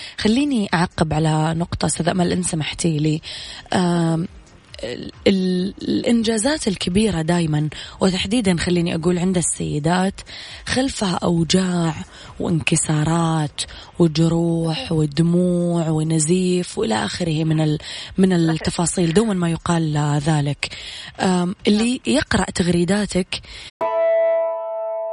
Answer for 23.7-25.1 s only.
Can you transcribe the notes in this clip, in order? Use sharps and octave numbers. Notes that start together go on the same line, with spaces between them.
A4 E5 B5